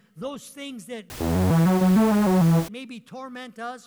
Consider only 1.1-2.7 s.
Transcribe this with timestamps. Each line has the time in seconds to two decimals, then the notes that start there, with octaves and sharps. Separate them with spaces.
1.20 E2
1.35 F#2
1.50 E3
1.66 F#3
1.81 F#3
1.96 A3
2.11 G#3
2.27 F#3
2.41 E3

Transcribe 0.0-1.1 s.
those things that